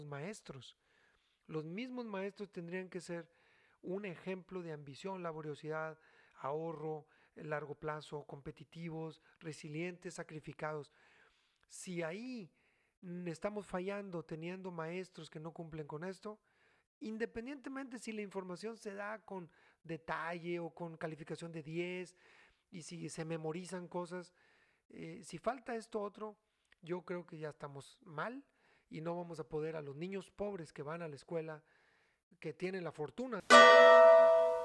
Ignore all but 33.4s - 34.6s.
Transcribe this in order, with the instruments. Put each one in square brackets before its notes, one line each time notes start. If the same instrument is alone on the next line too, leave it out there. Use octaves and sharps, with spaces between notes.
[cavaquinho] B4 D5 E5 A#5